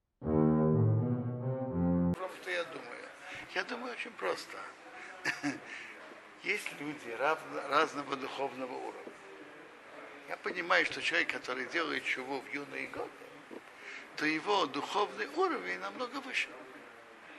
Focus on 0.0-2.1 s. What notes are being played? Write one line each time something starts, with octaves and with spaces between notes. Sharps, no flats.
D#2
A2
B2
C3
F2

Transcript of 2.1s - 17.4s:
вам, что я думаю. Я думаю очень просто. Есть люди разного духовного уровня. Я понимаю, что человек, который делает чуву в юные годы, то его духовный уровень намного выше,